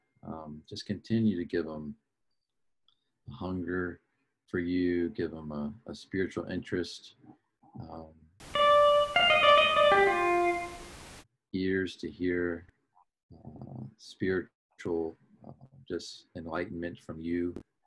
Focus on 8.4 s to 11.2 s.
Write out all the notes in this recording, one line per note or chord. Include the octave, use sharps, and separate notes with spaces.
D5
F5
D#5
D5
D#5
D5
G4
F4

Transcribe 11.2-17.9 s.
ears to hear, uh, spiritual uh, just enlightenment from you,